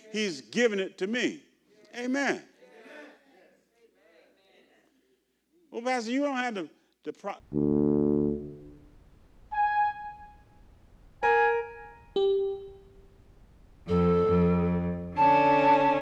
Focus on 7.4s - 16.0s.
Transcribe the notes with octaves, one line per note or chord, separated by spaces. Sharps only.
D2
G#5
A#4 G#5
G4
F2 A4
F2
D3 C#4 A5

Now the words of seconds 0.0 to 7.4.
He's given it to me. Amen. Well, Pastor, you don't have the, the,